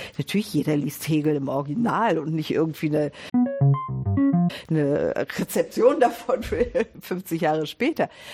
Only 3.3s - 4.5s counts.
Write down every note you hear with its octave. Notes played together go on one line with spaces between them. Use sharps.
B3
C#5
C#3
C6
C2
G2
C#4
F3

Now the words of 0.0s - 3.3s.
natürlich jeder liest Hegel im Original und nicht irgendwie eine,